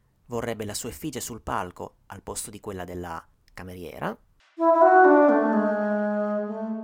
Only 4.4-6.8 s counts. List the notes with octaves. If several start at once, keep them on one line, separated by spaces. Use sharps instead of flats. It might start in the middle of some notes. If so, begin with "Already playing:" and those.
E4
E4
F#4
D4
A3
G#3
A3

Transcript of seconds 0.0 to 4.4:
vorrebbe la sua effigie sul palco al posto di quella della cameriera